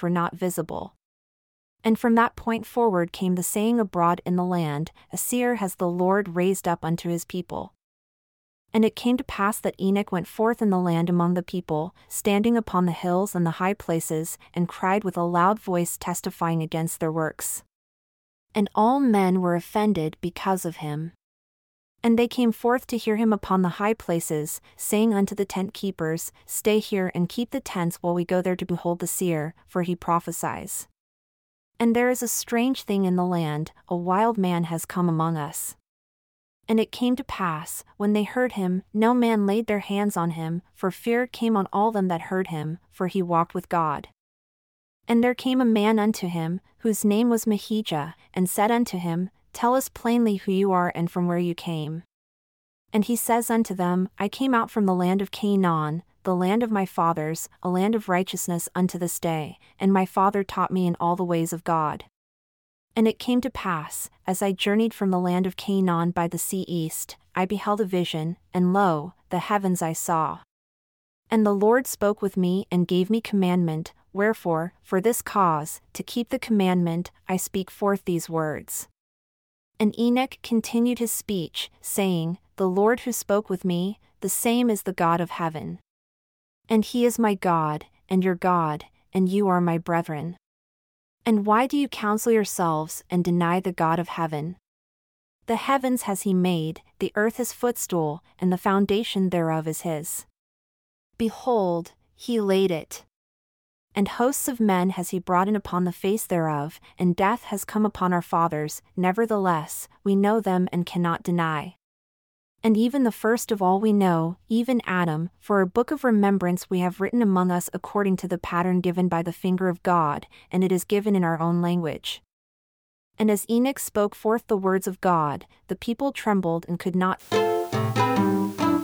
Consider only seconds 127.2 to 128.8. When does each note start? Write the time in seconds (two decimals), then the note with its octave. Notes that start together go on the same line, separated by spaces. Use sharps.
127.32 F4 A4 C5
127.72 A2 C3
127.96 C4 G#4 B4
128.16 G#2 G3
128.58 F#2 D4 E4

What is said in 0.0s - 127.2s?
were not visible. And from that point forward came the saying abroad in the land, A seer has the Lord raised up unto his people. And it came to pass that Enoch went forth in the land among the people, standing upon the hills and the high places, and cried with a loud voice, testifying against their works. And all men were offended because of him. And they came forth to hear him upon the high places, saying unto the tent keepers, Stay here and keep the tents while we go there to behold the seer, for he prophesies. And there is a strange thing in the land, a wild man has come among us. And it came to pass, when they heard him, no man laid their hands on him, for fear came on all them that heard him, for he walked with God. And there came a man unto him, whose name was Mahijah, and said unto him, Tell us plainly who you are and from where you came. And he says unto them, I came out from the land of Canaan, the land of my fathers, a land of righteousness unto this day, and my father taught me in all the ways of God. And it came to pass, as I journeyed from the land of Canaan by the sea east, I beheld a vision, and lo, the heavens I saw. And the Lord spoke with me and gave me commandment, wherefore, for this cause, to keep the commandment, I speak forth these words. And Enoch continued his speech, saying, The Lord who spoke with me, the same is the God of heaven. And he is my God, and your God, and you are my brethren. And why do you counsel yourselves and deny the God of heaven? The heavens has he made, the earth his footstool, and the foundation thereof is his. Behold, he laid it. And hosts of men has he brought in upon the face thereof, and death has come upon our fathers, nevertheless, we know them and cannot deny. And even the first of all we know, even Adam, for a book of remembrance we have written among us according to the pattern given by the finger of God, and it is given in our own language. And as Enoch spoke forth the words of God, the people trembled and could not